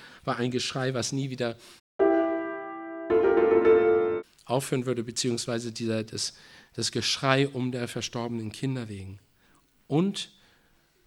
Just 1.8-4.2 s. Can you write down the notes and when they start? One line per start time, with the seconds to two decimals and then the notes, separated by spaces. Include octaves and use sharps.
1.99 E4 G4
3.10 F4 A4
3.23 G4 A#4
3.37 F4 A4
3.51 F4 A4
3.65 F4 A4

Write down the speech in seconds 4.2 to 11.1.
aufhören würde, beziehungsweise dieser, das, das Geschrei um der verstorbenen Kinder wegen. Und